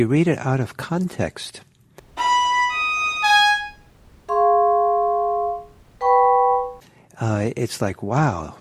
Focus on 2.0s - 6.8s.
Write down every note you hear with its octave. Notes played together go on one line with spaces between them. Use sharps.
B5
D#6
G#5
G#4 F5 C6 C#6
B4 G5 B5 C#6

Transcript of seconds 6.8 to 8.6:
uh, it's like wow,